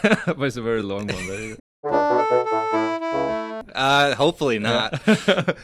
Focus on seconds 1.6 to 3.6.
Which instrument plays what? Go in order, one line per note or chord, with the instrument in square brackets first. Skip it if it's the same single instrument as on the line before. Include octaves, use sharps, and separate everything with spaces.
[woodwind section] D3
[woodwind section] C#2 C#3 [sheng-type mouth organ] D4
[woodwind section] B2
[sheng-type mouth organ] A4
[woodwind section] B2
[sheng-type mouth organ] A4
[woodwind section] A2
[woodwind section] A2 [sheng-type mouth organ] E4
[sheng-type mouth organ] E4
[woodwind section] C#2 C#3
[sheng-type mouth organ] A3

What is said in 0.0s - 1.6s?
but it's a very long one.